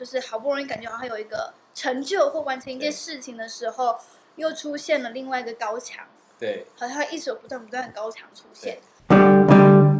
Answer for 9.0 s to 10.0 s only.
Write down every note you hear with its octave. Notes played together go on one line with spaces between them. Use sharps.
D2 D3 G3
D2 D3 G3